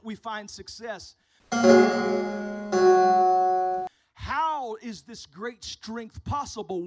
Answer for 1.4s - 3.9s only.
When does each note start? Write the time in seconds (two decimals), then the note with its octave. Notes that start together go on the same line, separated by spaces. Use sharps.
1.52 A#3
1.63 F#3
1.69 G#3
2.73 F#3